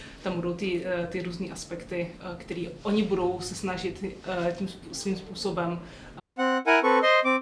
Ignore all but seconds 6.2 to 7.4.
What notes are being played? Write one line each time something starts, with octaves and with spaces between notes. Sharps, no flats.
C4 F#5
E4 A#4 F#5 G#5
C4 A4 B4 C#6
C5 D#5 C6
C4 D6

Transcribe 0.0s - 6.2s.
tam budou ty, uh, ty různé aspekty, uh, které oni budou se snažit tím svým způsobem